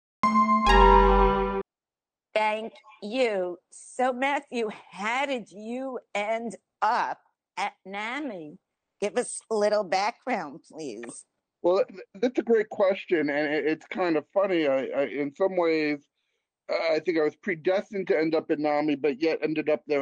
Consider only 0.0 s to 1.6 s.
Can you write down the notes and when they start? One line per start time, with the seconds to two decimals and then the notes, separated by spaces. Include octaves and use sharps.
0.23 A3 C6
0.66 F#1 G3 B4 G#5 A#5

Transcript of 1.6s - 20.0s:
Thank you. So, Matthew, how did you end up at NAMI? Give us a little background, please. Well, that's a great question, and it's kind of funny. I, I, in some ways, I think I was predestined to end up at NAMI, but yet ended up there